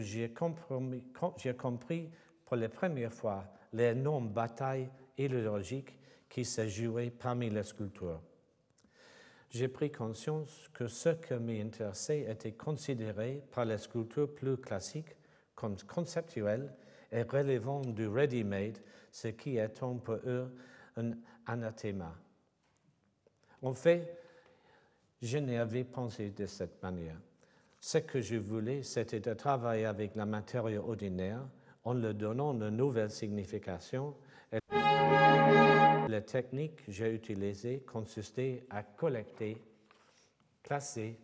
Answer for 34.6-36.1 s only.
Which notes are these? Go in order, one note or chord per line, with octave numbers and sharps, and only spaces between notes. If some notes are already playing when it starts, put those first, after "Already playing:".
D#3 A#3 C#4 G#4
G#4
G#4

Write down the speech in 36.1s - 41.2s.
la technique que j'ai utilisée consistait à collecter, classer,